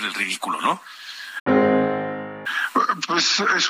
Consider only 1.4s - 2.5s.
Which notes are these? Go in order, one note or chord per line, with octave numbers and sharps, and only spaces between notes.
G#1 G#3 C4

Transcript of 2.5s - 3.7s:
Pues es